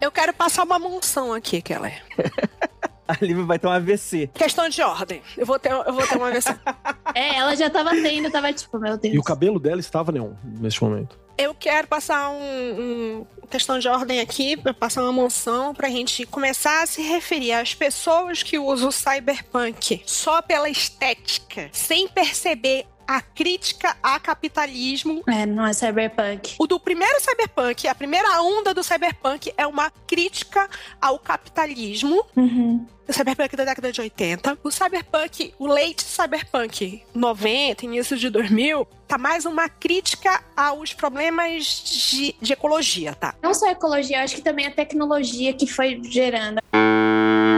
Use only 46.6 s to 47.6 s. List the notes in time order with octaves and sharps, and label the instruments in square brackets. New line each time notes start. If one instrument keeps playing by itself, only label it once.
[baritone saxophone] A2